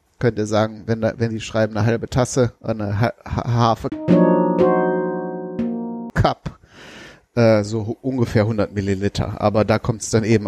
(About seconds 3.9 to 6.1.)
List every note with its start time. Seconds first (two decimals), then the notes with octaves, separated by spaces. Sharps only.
3.92 D#4
4.08 F3 F#3 A#3 D4 D#4 C#5
4.59 D#4 F#4 C5
5.59 A#3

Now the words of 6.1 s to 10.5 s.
Cup, äh, so ungefähr 100 Milliliter. Aber da kommt es dann eben